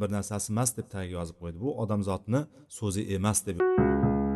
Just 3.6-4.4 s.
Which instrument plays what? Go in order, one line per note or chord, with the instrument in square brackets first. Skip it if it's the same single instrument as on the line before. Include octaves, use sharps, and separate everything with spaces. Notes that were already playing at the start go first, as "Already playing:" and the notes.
Already playing: [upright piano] F#4
C#2
C#2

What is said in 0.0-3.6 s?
bir narsasi emas deb tagiga yozib qo'ydi. Bu odamzodni so'zi emas deb